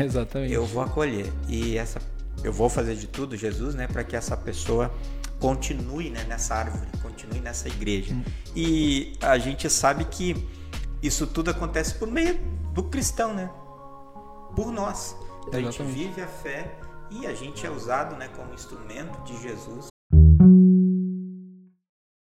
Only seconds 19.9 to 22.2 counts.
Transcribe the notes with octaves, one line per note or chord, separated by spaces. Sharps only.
D#2
F#3